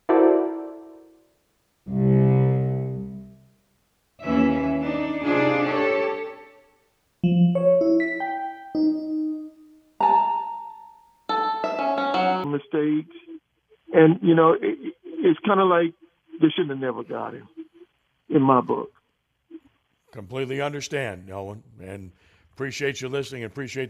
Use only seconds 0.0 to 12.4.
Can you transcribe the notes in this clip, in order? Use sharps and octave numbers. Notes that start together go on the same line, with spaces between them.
E4 F#4 A4 A#4 C5 D5
C2
D#2 E3 C#4 E5
D4 D#4
C3 D4 D#4 F4 G#4
G4 A4 C#5
F3
C#5
E4
B6
G5
D#4
A5 A#5
A4
E5
C#4
C#4
F#3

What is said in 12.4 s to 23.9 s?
mistakes. And, you know, it, it's kind of like they shouldn't have never got him in my book. Completely understand, Owen, and appreciate you listening and appreciate